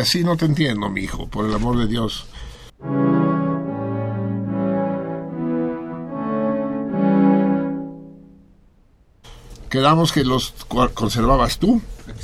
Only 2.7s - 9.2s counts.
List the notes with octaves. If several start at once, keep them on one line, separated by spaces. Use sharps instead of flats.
C#3 E3 G3 C#4
A2 G3 C#4
E3 G3 C#4
E3 B3
D3 A3 C#4
E3 G3 C#4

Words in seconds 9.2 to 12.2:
Quedamos que los conservabas tú.